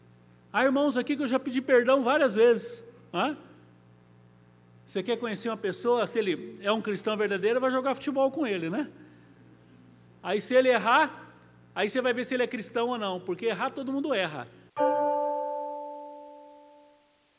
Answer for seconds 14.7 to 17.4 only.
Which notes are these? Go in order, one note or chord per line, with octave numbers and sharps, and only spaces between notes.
D4 C5 D5 A5 D6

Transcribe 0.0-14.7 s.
Há irmãos aqui que eu já pedi perdão várias vezes. Hã? Você quer conhecer uma pessoa, se ele é um cristão verdadeiro, vai jogar futebol com ele, né? Aí se ele errar, aí você vai ver se ele é cristão ou não, porque errar todo mundo erra.